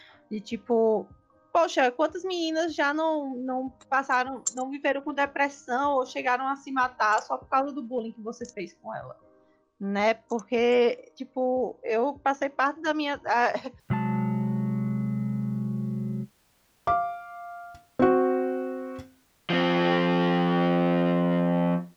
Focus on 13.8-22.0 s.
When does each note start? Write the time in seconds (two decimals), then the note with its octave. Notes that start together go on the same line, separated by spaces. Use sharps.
13.90 C3 F#3 G#3 A5
16.87 F5 D6
17.99 C4 F#4
19.50 F3 C4